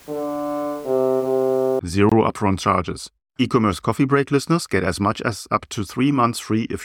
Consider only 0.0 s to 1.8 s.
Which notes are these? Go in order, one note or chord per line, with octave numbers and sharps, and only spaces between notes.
D3
C3
C3